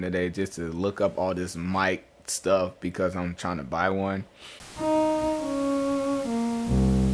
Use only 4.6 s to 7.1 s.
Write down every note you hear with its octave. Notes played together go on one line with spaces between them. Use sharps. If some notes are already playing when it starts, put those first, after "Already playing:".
D#4
C#4
A#3
C2